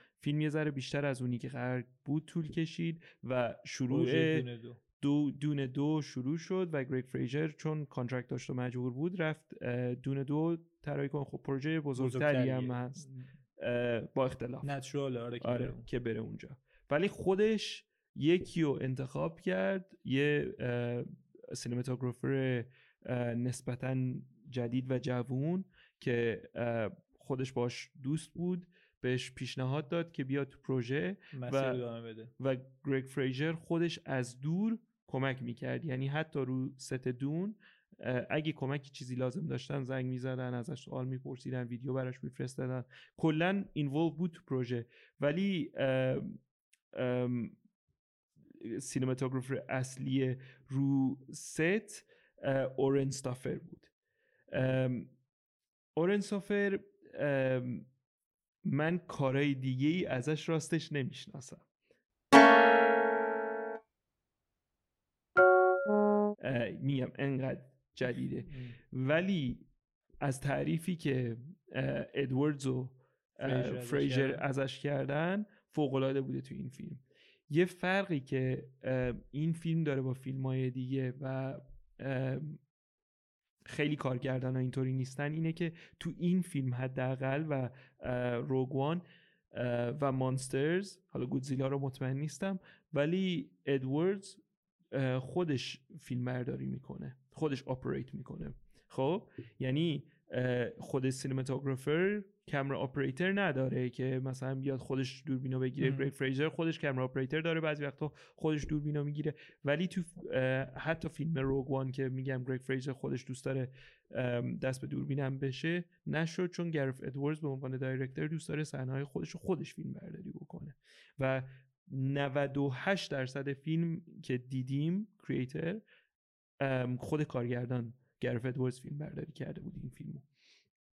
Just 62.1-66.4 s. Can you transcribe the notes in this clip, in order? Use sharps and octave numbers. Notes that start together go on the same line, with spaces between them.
A3 A#3 C#4
F#4 C#5 F6
G#3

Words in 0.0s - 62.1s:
فیلم یه ذره بیشتر از اونی که قرار بود طول کشید و شروع دو. دون دو شروع شد و گریگ فریزر چون contract داشت و مجبور بود رفت دون دو طراحی کن خب پروژه بزرگتری هم هست با اختلاف. natural آره, که, آره بره که بره اونجا. ولی خودش یکی رو انتخاب کرد یه سینماتوگرافر نسبتا جدید و جوون که خودش باش دوست بود بهش پیشنهاد داد که بیاد تو پروژه و, بده. و گریگ فریجر خودش از دور کمک می‌کرد. یعنی حتی رو ست دون اگه کمکی چیزی لازم داشتن زنگ می‌زدن ازش سوال میپرسیدن ویدیو براش میفرستادن. کلا اینولو بود تو پروژه. ولی سینماتوگرافر اصلی رو ست اورن ستافر بود. اورن ستافر من کارهای دیگه ای ازش راستش نمی‌شناسم.